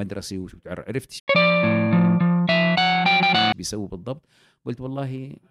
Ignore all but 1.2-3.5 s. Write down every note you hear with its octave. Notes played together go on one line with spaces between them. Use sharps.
C#5
F3 D5
A2
F3
F3
F3 E5
F3 F#5
F#3 G5
G5
A2 F#5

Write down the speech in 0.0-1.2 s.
مدرسي وعرفت إيش